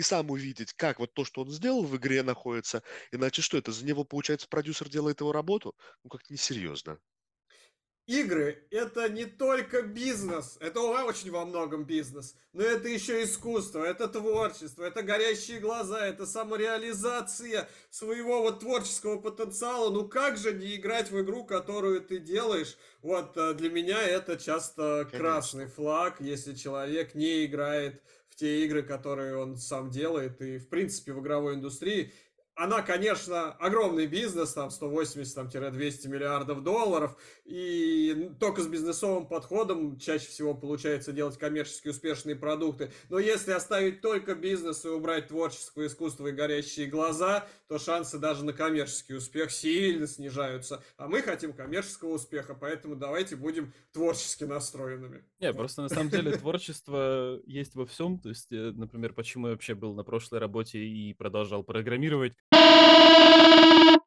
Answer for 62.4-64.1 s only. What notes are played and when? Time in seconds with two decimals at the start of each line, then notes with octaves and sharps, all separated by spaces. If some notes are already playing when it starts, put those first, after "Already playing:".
62.53 D#4 E4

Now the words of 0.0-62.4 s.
сам увидеть, как вот то, что он сделал в игре находится. Иначе что, это за него, получается, продюсер делает его работу? Ну, как-то несерьезно. Игры– это не только бизнес, это очень во многом бизнес, но это еще искусство, это творчество, это горящие глаза, это самореализация своего вот творческого потенциала. Ну как же не играть в игру, которую ты делаешь? Вот э, для меня это часто Конечно. красный флаг, если человек не играет в те игры, которые он сам делает, и в принципе в игровой индустрии она, конечно, огромный бизнес, там 180-200 миллиардов долларов, и только с бизнесовым подходом чаще всего получается делать коммерчески успешные продукты. Но если оставить только бизнес и убрать творческое искусство и горящие глаза, то шансы даже на коммерческий успех сильно снижаются. А мы хотим коммерческого успеха, поэтому давайте будем творчески настроенными. Не, просто на самом деле творчество есть во всем. То есть, э, например, почему я вообще был на прошлой работе и продолжал программировать,